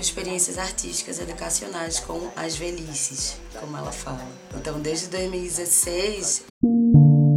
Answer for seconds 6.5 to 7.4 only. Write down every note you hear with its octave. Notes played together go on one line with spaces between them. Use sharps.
A#3
D3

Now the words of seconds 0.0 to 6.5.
experiências artísticas educacionais com as velhices, como ela fala. Então, desde 2016,